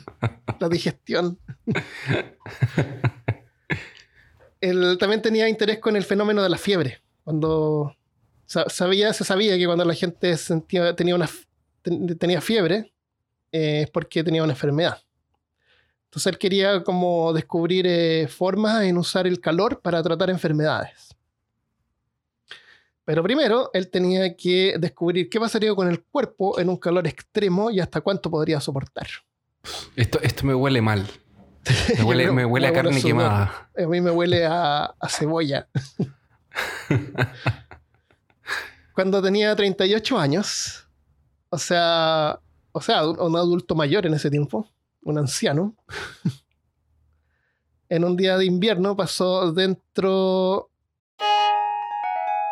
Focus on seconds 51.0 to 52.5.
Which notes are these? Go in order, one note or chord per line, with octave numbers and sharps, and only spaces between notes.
G#4 D#5
G#5
A#5
G#5
A#5
A#5
G#5
F#5
E5
G#5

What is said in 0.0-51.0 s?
la digestión. Él también tenía interés con el fenómeno de la fiebre. Cuando sa- sabía, se sabía que cuando la gente sentía, tenía, una, ten- tenía fiebre, eh, es porque tenía una enfermedad. Entonces él quería como descubrir eh, formas en usar el calor para tratar enfermedades. Pero primero, él tenía que descubrir qué pasaría con el cuerpo en un calor extremo y hasta cuánto podría soportar. Esto, esto me huele mal. Me huele, me huele a me carne quemada. A mí me huele a, a cebolla. cuando tenía 38 años, o sea, o sea, un adulto mayor en ese tiempo, un anciano, en un día de invierno pasó dentro